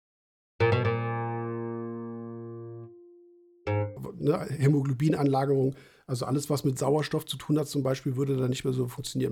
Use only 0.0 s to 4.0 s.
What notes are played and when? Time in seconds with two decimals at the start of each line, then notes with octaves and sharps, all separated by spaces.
0.60 A#2
0.72 B2
0.85 A#2
3.67 G#2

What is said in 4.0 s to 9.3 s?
ne, Hämoglobinanlagerung also alles, was mit Sauerstoff zu tun hat, zum Beispiel, würde dann nicht mehr so funktionieren.